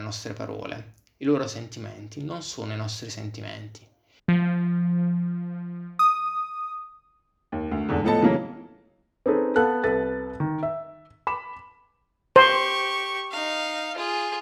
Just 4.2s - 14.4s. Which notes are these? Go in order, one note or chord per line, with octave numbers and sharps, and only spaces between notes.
F3
D#6
D#2
D2
E2 G#2 D3
A2 F3 B3 A4 D#5 A5
C#3 E3 F#3 A#3
C4 C#4 D#4 G#4 A4 B4
B3 A4 F5 A5 F#6
C2 A4 B4 A6
D#3
E5
B5 D6 E7
G4 C5 C#6
D#4 F5
F4 G#4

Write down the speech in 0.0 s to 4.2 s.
nostre parole, i loro sentimenti non sono i nostri sentimenti.